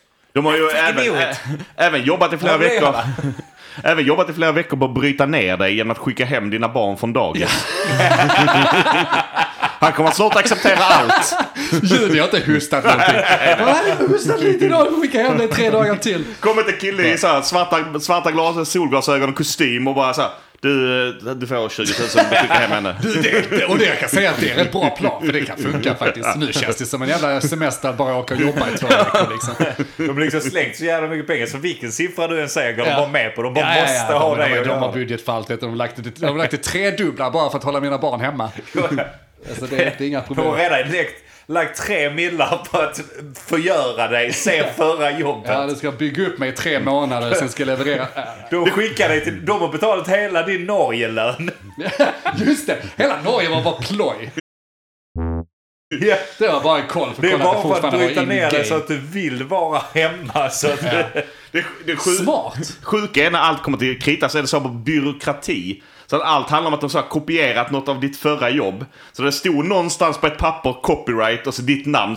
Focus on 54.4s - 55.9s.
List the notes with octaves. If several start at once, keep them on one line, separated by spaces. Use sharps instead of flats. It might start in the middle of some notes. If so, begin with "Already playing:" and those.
E2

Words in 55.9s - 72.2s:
Ja. Det var bara en koll för Det är att kolla att bara det för att fortfarande var bryta ner dig så att du vill vara hemma. Så att du... Det, det sju, Smart. sjuka är när allt kommer till krita så är det så på byråkrati. Så att allt handlar om att de så har kopierat något av ditt förra jobb. Så det stod någonstans på ett papper copyright och så ditt namn.